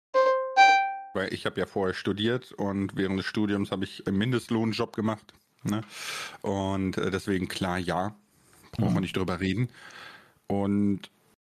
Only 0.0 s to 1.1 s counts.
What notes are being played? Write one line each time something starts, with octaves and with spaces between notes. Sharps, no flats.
C5
G5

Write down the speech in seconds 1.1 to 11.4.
weil ich habe ja vorher studiert und während des Studiums habe ich einen Mindestlohnjob gemacht. Ne? Und äh, deswegen klar ja, braucht man nicht drüber reden. Und